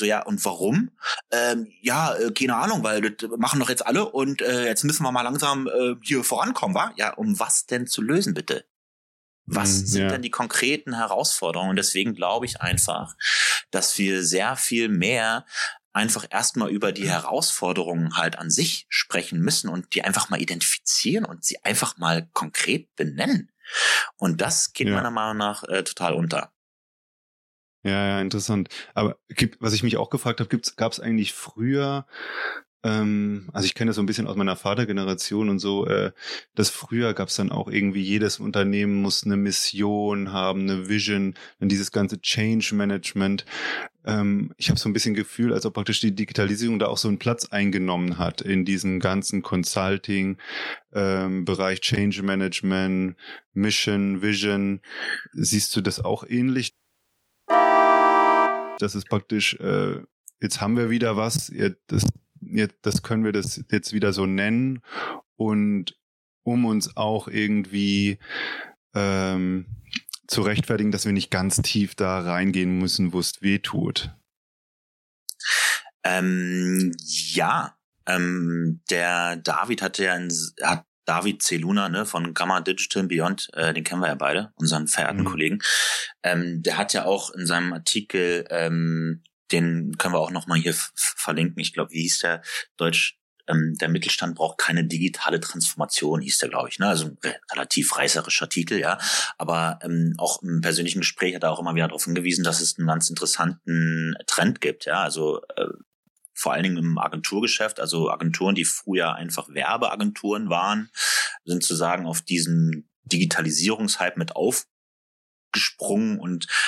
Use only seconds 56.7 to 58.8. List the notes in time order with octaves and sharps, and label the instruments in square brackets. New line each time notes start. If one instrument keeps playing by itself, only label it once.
[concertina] A#3 D#4 E4 [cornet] G4 [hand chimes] E5 F5